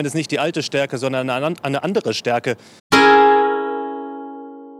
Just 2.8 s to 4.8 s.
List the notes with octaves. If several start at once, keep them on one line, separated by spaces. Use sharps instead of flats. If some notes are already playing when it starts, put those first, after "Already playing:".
C#4 E4 G#4 A#4